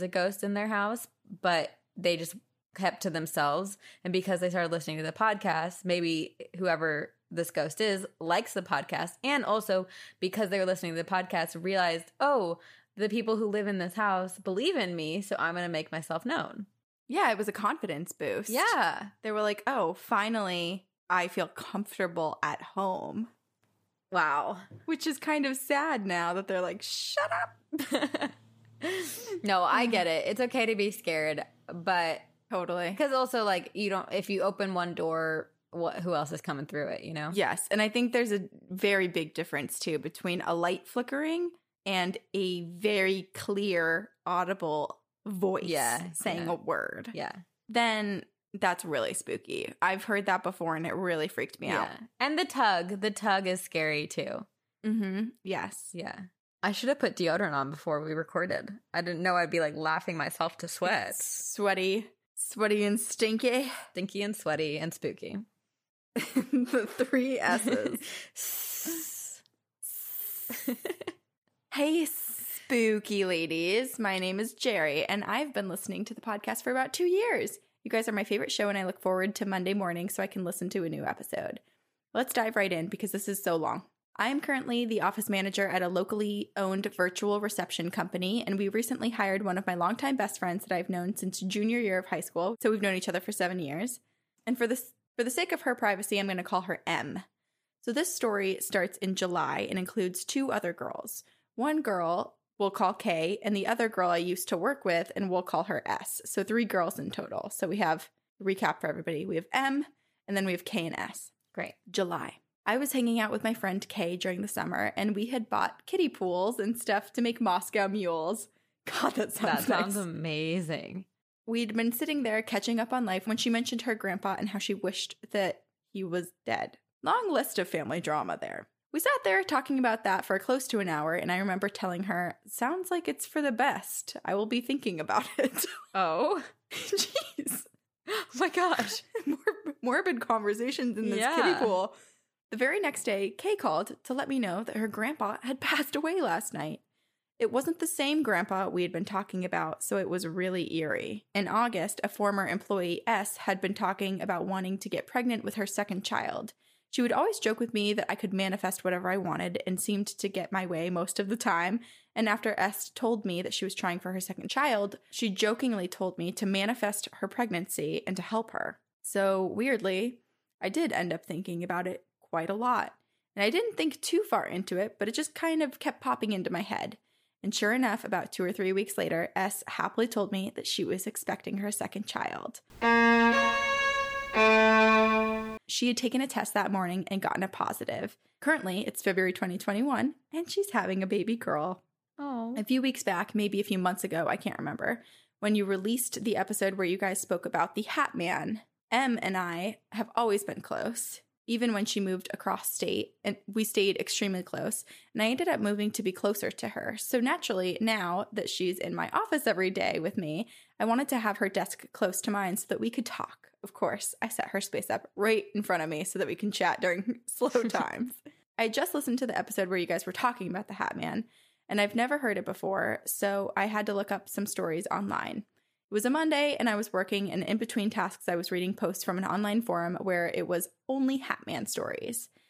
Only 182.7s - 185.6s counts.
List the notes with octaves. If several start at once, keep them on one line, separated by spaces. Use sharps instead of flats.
A#3
C#5
A3